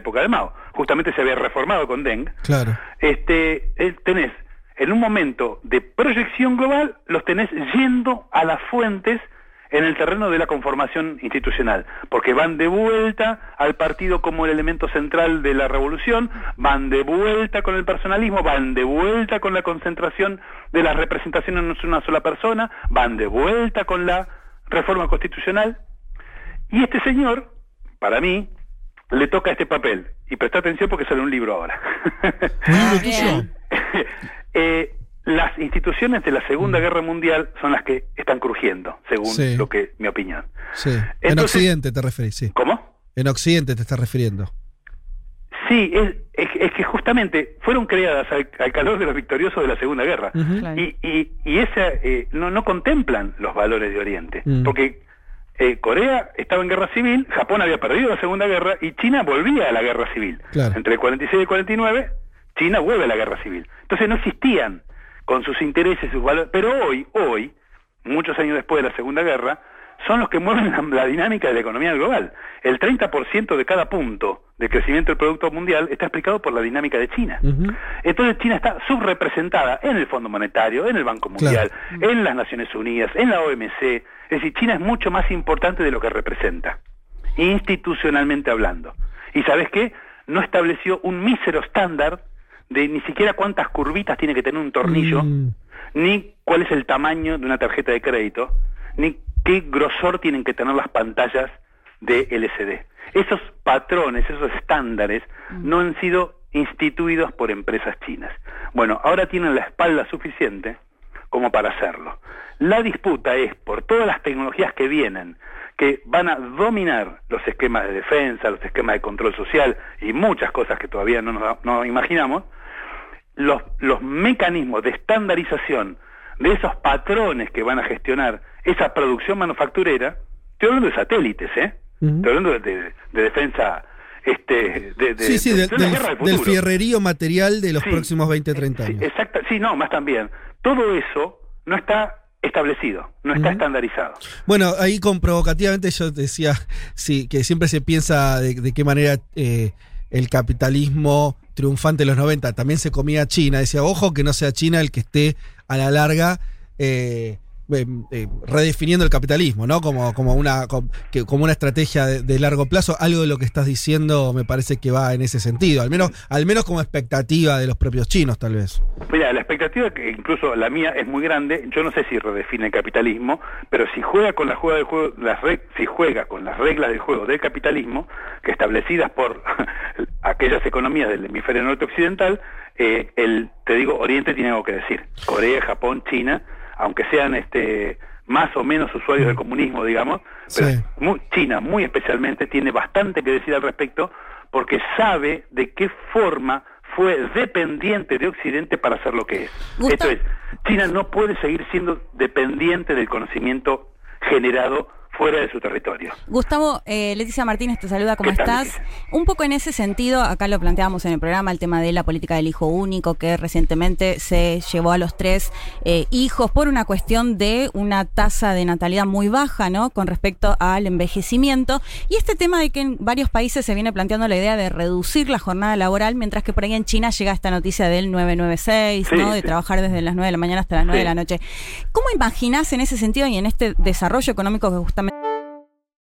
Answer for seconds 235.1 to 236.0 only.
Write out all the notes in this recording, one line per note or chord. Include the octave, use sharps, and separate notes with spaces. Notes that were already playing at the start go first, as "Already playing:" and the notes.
Already playing: D4
A4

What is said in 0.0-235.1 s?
época de Mao, justamente se había reformado con Deng, claro. este, eh, tenés en un momento de proyección global, los tenés yendo a las fuentes en el terreno de la conformación institucional, porque van de vuelta al partido como el elemento central de la revolución, van de vuelta con el personalismo, van de vuelta con la concentración de las representaciones en una sola persona, van de vuelta con la reforma constitucional, y este señor, para mí, le toca este papel. Y presta atención porque sale un libro ahora. eh, las instituciones de la Segunda mm. Guerra Mundial son las que están crujiendo, según lo que mi opinión. Sí. en Occidente te referís, sí. ¿Cómo? En Occidente te estás refiriendo. Sí, es, que justamente fueron creadas al, calor de los victoriosos de la Segunda Guerra. Y, y, y esa, eh, no, no contemplan los valores de Oriente. Mm. Porque eh, Corea estaba en guerra civil, Japón había perdido la Segunda Guerra y China volvía a la guerra civil. Entre el 46 y el 49, China vuelve a la guerra civil. Entonces no existían con sus intereses, sus valores, pero hoy, hoy, muchos años después de la Segunda Guerra, son los que mueven la, dinámica de la economía global. El 30% de cada punto de crecimiento del Producto Mundial está explicado por la dinámica de China. Entonces China está subrepresentada en el Fondo Monetario, en el Banco Mundial, en las Naciones Unidas, en la OMC. Es decir, China es mucho más importante de lo que representa, institucionalmente hablando. ¿Y sabes qué? No estableció un mísero estándar de ni siquiera cuántas curvitas tiene que tener un tornillo, mm. ni cuál es el tamaño de una tarjeta de crédito, ni qué grosor tienen que tener las pantallas de LCD. Esos patrones, esos estándares, mm. no han sido instituidos por empresas chinas. Bueno, ahora tienen la espalda suficiente como para hacerlo. La disputa es por todas las tecnologías que vienen, que van a dominar los esquemas de defensa, los esquemas de control social y muchas cosas que todavía no nos imaginamos, los, los mecanismos de estandarización de esos patrones que van a gestionar esa producción manufacturera, estoy hablando de satélites, ¿eh? Estoy hablando de, defensa este, de, de, sí, sí, del, fierrerío material de los próximos 20, 30 años. Sí, exacto, sí, no, más también. Todo eso no está establecido, no está estandarizado. Bueno, ahí con provocativamente yo decía sí, que siempre se piensa de, qué manera eh, el capitalismo triunfante de los 90 también se comía China. Decía, ojo que no sea China el que esté a la larga eh, eh, eh, redefiniendo el capitalismo, ¿no? Como, como, una, como, una estrategia de, largo plazo. Algo de lo que estás diciendo me parece que va en ese sentido, al menos, al menos como expectativa de los propios chinos, tal vez. Mira, la expectativa, que incluso la mía, es muy grande. Yo no sé si redefine el capitalismo, pero si juega con la juega del juego, las si juega con las reglas del juego del capitalismo, que establecidas por aquellas economías del hemisferio norte occidental, eh, el, te digo, Oriente tiene algo que decir. Corea, Japón, China, aunque sean este más o menos usuarios del comunismo, digamos, pero Sí. muy- China muy especialmente tiene bastante que decir al respecto porque sabe de qué forma fue dependiente de Occidente para hacer lo que es. Esto es, China no puede seguir siendo dependiente del conocimiento generado fuera de su territorio. Gustavo, eh, Leticia Martínez te saluda, ¿cómo ¿Qué tal, estás? Un poco en ese sentido, acá lo planteamos en el programa, el tema de la política del hijo único, que recientemente se llevó a los tres eh, hijos por una cuestión de una tasa de natalidad muy baja, ¿no? Con respecto al envejecimiento. Y este tema de que en varios países se viene planteando la idea de reducir la jornada laboral, mientras que por ahí en China llega esta noticia del 996, Sí, ¿no? De sí. trabajar desde las 9 de la mañana hasta las 9 Sí. de la noche. ¿Cómo imaginás en ese sentido y en este desarrollo económico que justamente